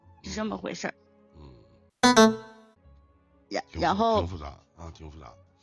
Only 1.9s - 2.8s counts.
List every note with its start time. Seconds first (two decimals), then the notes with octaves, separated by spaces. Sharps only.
2.04 B3
2.17 A3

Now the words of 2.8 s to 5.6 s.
然后挺复杂啊，挺复杂。